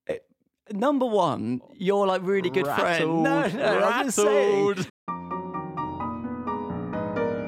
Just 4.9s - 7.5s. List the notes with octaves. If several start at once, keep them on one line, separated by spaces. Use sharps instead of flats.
F2 A#5 D6
F#3 A#5 D6
D#3 A#5 D6
F1 A#5 D6
A#2 B5 D#6
B3
G#3 A#5 D6
A#1
G#2 B4 D#5
B3 A#4 D5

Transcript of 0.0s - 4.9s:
Number one, you're like really good friend. No, no, I'm just saying.